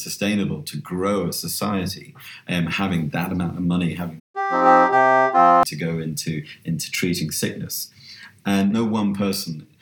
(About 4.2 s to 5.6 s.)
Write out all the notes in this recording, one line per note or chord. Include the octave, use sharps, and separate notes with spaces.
G4
F3 C4 D#4
G4
C3 G4
F3 C4 F4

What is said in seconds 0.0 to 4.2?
sustainable to grow a society um, having that amount of money having